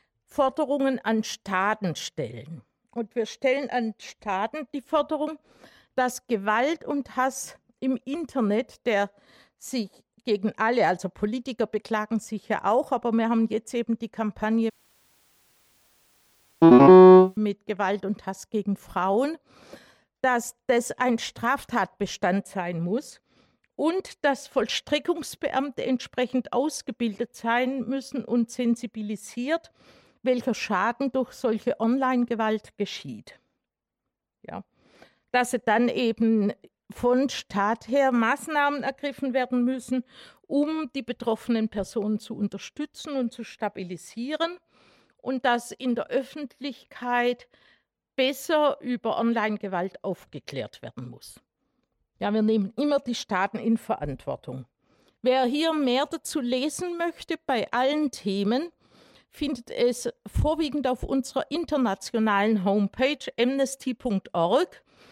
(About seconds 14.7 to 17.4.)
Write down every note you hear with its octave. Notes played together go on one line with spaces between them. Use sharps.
E3
B2
C#3
F#3